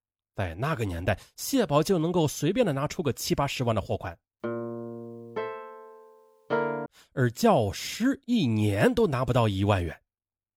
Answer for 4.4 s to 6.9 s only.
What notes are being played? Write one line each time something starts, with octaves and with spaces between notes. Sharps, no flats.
A#2
A4 C5 E5
D3 A#3 E4 A#4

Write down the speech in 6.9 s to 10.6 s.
而教师一年都拿不到一万元。